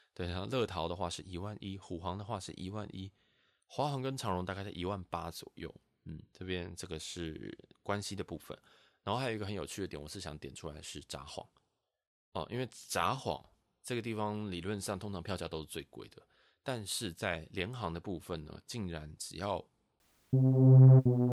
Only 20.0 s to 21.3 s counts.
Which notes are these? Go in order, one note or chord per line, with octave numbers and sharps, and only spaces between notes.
C3
B2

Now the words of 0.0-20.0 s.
对，然后乐桃的话是一万一，虎航的话是一万一，华航跟长荣大概在一万八左右。嗯，这边这个是关西的部分，然后还有一个很有趣的点，我是想点出来是札幌哦，因为札幌这个地方理论上通常票价都是最贵的。但是在联航的部分呢，竟然只要